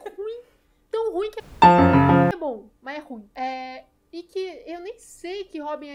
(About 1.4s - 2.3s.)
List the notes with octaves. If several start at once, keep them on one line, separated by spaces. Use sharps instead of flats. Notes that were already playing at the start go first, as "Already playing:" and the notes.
F3 A5
F#2
C#3
F3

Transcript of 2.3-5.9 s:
é bom, mas é ruim. É, e que eu nem sei que Robin é